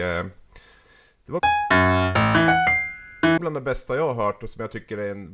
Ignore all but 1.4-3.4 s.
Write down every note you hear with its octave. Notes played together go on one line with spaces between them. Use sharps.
G#5
F#2
A1
E3
F#5
C7
E3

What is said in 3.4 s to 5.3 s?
bland det bästa jag har hört och som jag tycker är en